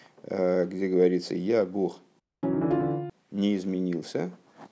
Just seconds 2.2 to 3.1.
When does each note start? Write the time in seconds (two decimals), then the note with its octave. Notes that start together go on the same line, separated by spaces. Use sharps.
2.43 E3 F#3 C#4
2.53 D#3
2.61 D3 E3
2.71 F4
2.79 D3 E3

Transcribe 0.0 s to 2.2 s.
где говорится «Я Бог,